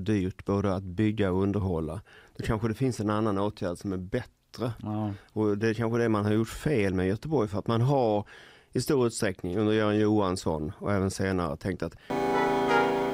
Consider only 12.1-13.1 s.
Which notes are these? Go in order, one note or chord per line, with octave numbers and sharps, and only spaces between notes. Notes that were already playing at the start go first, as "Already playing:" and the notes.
Already playing: C#3 E3 G3 B3
A4 B4
G#4 A#4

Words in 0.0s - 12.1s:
dyrt både att bygga och underhålla. Då kanske det finns en annan åtgärd som är bättre. Ja. Och det är kanske det man har gjort fel med Göteborg för att man har i stor utsträckning under Göran Johansson och även senare tänkt att